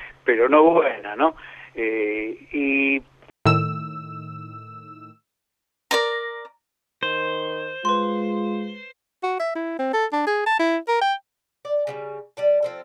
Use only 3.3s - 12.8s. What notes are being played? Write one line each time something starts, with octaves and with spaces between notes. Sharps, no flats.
A2 D#3 E6
A#4 D5 A#5
D#3 C5
G#3 F4 B4 C6
F#4
E5
E4
C4
A4
D4
G#4
A5
E4
A#4
G5
D5
C#3 F3 G3
G3 D5 A5
F3 C4 A4